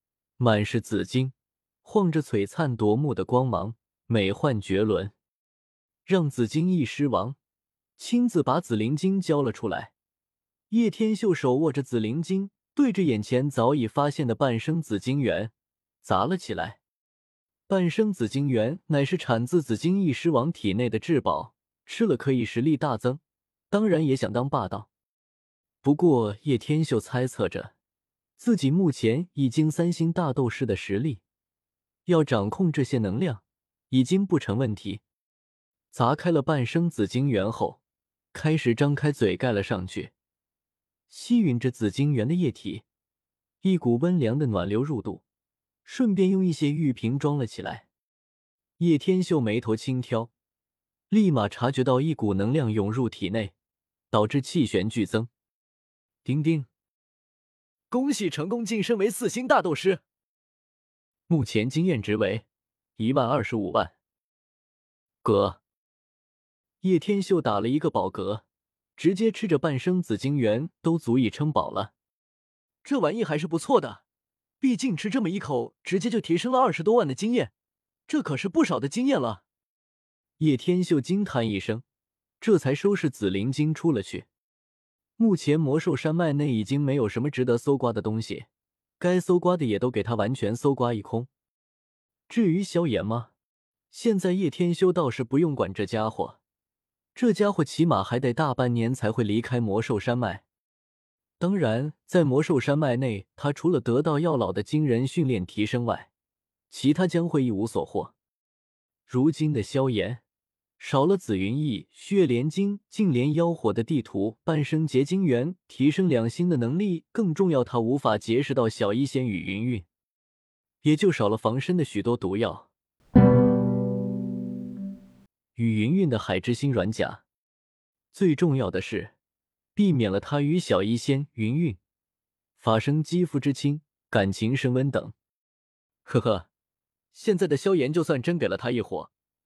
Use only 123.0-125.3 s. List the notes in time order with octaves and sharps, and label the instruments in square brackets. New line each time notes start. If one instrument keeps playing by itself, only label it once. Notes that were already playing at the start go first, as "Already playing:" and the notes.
[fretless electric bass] B2 G3 B3